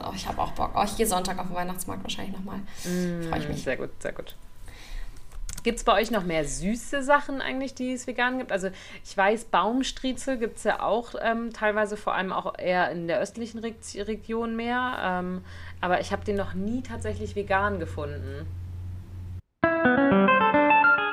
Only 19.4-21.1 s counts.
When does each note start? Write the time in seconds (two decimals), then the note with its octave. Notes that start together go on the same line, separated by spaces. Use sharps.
19.64 E4
19.85 B3
19.97 C#4
20.11 G3
20.28 C5
20.41 A4
20.54 D4
20.70 A5
20.84 F6
20.98 G#4